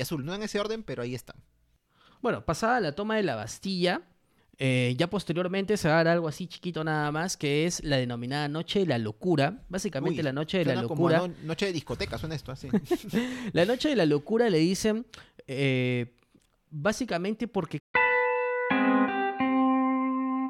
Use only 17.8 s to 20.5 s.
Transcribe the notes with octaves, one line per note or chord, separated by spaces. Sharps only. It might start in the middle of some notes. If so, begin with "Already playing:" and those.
B4 A5
G#3 B3 C4 G#5
G4
C4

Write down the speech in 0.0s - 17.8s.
azul. No en ese orden, pero ahí están. Bueno, pasada la toma de la Bastilla, eh, ya posteriormente se va a dar algo así chiquito nada más, que es la denominada Noche de la Locura. Básicamente la Noche de la Locura. noche de discoteca, suena esto así. la Noche de la Locura le dicen, eh, básicamente porque,